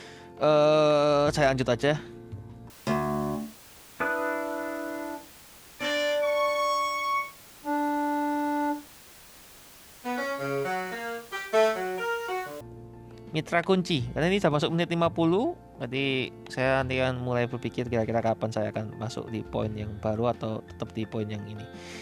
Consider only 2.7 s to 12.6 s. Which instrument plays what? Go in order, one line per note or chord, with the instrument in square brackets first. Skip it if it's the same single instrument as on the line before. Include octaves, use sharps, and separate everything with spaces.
[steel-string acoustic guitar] D2
[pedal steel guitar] D4 E4 B4 D#6 F#6
[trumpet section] C4 D5 [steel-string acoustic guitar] D4
[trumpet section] C#6
[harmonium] D4
[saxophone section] B3
C#4
C#3
F#3
A#3
G4
A3
F#3
A#4
F#4
D3